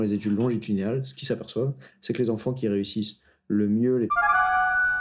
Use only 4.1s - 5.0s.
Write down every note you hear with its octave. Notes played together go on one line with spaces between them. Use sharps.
D6
F5
G#5
D6
F#5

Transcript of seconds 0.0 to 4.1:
les études longitudinales, ce qu'ils s'aperçoivent, c'est que les enfants qui réussissent le mieux les